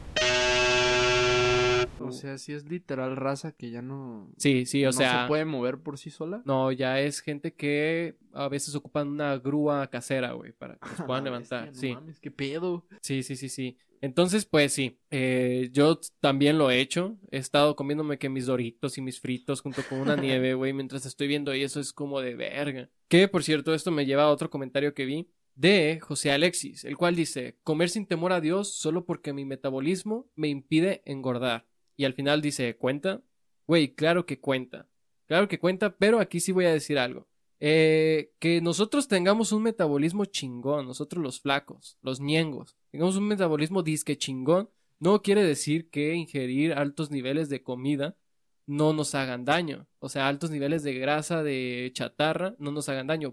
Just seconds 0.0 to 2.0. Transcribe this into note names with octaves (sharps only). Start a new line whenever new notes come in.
F#4 D#5